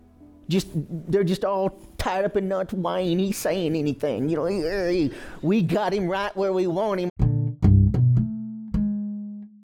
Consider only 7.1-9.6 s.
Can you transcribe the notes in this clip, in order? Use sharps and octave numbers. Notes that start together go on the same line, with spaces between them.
A#2 D3
C2 G2
B2
A3
G#3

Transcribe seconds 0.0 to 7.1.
Just they're just all tied up in knots. Why ain't he saying anything? You know, we got him right where we want him.